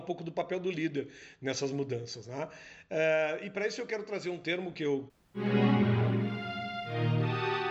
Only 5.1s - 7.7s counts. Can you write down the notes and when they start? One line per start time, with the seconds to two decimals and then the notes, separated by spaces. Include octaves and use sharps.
5.33 B2 G3 G#3 C#4 F#4 G#4
5.71 F#2 A#2 G3 G#3
6.16 F5
6.83 A#2 D#3 A#4 D#5
7.13 F#4 G4 A5 D#6